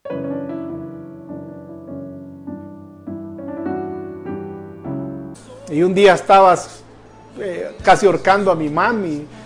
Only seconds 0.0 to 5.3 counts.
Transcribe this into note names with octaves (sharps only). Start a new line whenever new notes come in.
C#5
F#2 C#3 E3 B4
C#4
D4
E4
F#2 C#3 E3 E4
F#2 C#3 E3 D4
D4
E4
F#2 C#3 E3 C#4
G2 E3 D4
G2 E3 E4
C#4
D4
E4
G2 E3 F#4
G2 E3 G4
C#2 C#3 F#3 E4